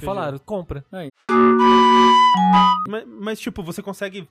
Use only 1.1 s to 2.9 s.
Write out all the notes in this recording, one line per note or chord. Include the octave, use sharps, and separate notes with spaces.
A#3 F#4 G#4 D6
B5
F#3 G#5
B5 D#6